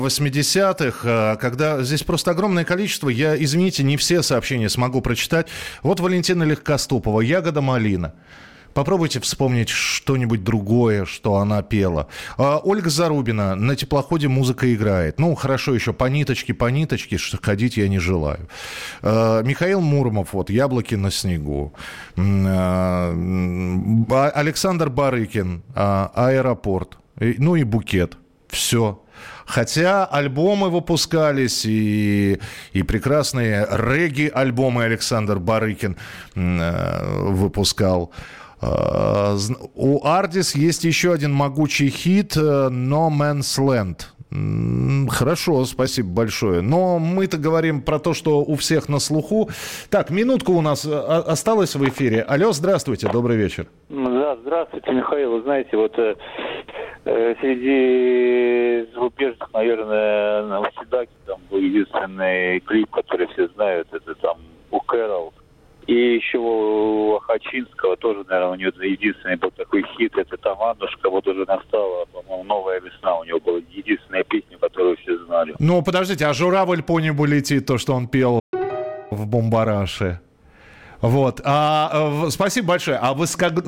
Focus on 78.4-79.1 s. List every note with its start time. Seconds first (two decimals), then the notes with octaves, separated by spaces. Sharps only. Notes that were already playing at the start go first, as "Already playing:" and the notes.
78.53 F#4
78.61 G4
78.70 D#5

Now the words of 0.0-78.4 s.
80-х, э, когда здесь просто огромное количество, я, извините, не все сообщения смогу прочитать. Вот Валентина Легкоступова, «Ягода малина». Попробуйте вспомнить что-нибудь другое, что она пела. А, Ольга Зарубина, на теплоходе музыка играет. Ну, хорошо еще, по ниточке, по ниточке, что ходить я не желаю. А, Михаил Муромов, вот, «Яблоки на снегу». А, Александр Барыкин, «Аэропорт». Ну и «Букет». Все. Хотя альбомы выпускались, и, и прекрасные регги-альбомы Александр Барыкин выпускал. Э, у Ардис есть еще один могучий хит э, «No Man's Land». Хорошо, спасибо большое. Но мы-то говорим про то, что у всех на слуху. Так, минутку у нас э, осталось в эфире. Алло, здравствуйте, добрый вечер. Да, здравствуйте, Михаил. Вы знаете, вот среди зарубежных, наверное, на Уседаке там был единственный клип, который все знают, это там у Кэрол и еще у Хачинского тоже, наверное, у него единственный был такой хит, это там Аннушка, вот уже настала, по-моему, новая весна у него была единственная песня, которую все знали. Ну, подождите, а журавль по небу летит, то, что он пел